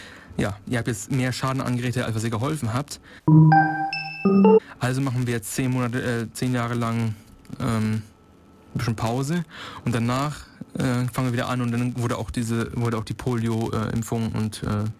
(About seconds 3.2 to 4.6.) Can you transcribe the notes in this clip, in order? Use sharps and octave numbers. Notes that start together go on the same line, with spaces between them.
D#3
G5
E7
G3
A4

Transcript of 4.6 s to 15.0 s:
Also machen wir jetzt zehn Monate, äh, zehn Jahre lang ähm, ein bisschen Pause und danach äh, fangen wir wieder an und dann wurde auch diese, wurde auch die Polio-Impfung und äh,